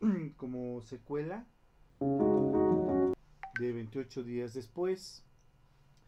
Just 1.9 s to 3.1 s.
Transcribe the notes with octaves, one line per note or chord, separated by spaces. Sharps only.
C#3
G#3 D#4 F#4
C#3
G#3 D#4 F#4
F#3
C#4 F#4